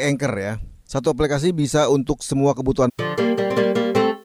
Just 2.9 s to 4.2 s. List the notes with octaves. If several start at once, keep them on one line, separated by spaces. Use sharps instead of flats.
D3 F3
G3 A#3
G3 A#3
C4
G3 A#3
G3 A#3
A3 C4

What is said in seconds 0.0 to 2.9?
Anchor ya. Satu aplikasi bisa untuk semua kebutuhan